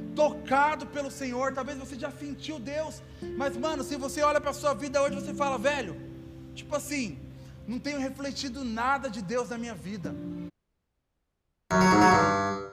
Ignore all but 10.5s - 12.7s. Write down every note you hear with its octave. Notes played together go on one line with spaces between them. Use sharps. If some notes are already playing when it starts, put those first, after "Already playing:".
F#2
F#3
G#2
F#3
G2